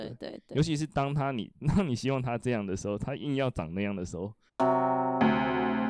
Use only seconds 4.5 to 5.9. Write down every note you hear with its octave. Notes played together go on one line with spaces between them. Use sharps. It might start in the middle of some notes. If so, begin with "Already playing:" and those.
C3 F#3
D2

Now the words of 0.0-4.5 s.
哦、对对对，尤其是当他你 那你希望他这样的时候，他硬要长那样的时候，